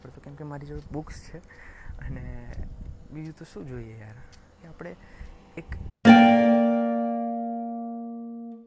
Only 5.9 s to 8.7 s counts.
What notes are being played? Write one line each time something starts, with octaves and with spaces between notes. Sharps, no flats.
A#3 D5 G5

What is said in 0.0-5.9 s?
પડતો, કેમ કે મારી જોડે બુક્સ છે. અને બીજું તો શું જોઈએ યાર? કે આપણે એક